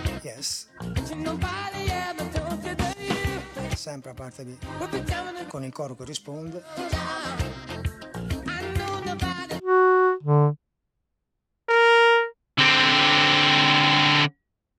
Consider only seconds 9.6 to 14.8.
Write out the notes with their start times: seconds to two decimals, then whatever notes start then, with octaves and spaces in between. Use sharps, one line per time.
9.62 F#4
10.23 D3
11.69 A#4
12.59 D3 C4